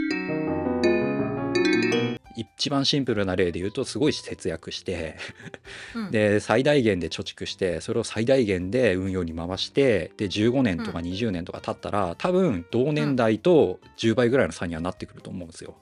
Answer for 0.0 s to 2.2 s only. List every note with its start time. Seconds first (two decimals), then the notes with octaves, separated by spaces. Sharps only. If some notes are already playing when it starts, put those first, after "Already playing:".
Already playing: C#4 D#4
0.11 F#3 F#4
0.28 D#3
0.47 F2
0.65 B3
0.83 G#3 F4
1.01 C#3
1.19 A#1
1.37 C#4
1.55 F#3 F4
1.65 D#4
1.73 A#2 F4
1.83 F#4
1.91 B2 A#4